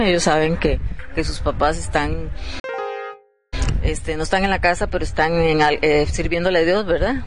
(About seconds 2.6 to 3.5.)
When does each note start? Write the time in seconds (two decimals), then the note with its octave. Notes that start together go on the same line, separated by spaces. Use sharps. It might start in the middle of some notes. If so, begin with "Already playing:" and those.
2.64 C5
2.69 A#4
2.74 G5
2.78 G#4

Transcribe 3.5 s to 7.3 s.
este, no están en la casa, pero están en, eh, sirviéndole a Dios, ¿verdad?